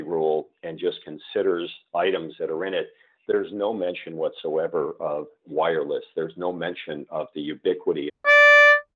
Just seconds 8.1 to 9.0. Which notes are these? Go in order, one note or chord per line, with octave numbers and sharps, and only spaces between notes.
D5